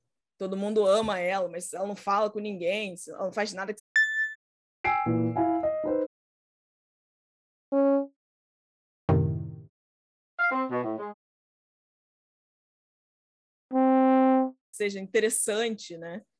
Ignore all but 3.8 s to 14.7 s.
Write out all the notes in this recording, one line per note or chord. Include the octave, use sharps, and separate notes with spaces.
A6
G5 G#5 E6 C7 D7
A#2 E3
E4 F5 G#5
D#5
D#4 B4 C5
C#4
F#2 A2 C3 D#3
F5
C4
B2
A2
G#3
C4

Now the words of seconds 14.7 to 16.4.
seja interessante, né?